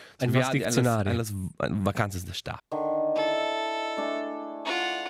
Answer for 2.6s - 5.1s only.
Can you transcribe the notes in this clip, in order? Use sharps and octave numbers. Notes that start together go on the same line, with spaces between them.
D3 D#3
E4 A4
A3 D4 G#4
F4 F#5